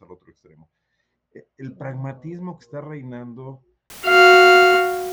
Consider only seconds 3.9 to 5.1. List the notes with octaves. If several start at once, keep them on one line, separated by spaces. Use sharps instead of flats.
F#4 F5